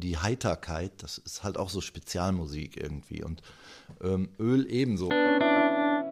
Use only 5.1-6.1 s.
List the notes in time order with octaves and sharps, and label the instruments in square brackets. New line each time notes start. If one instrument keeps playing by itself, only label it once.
[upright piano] B3 [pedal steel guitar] D4
[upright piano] C#4
[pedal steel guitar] D4 [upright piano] E4
[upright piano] E4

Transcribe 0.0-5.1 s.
Die Heiterkeit. Das ist halt auch so Spezialmusik irgendwie. Und ähm, Öl ebenso.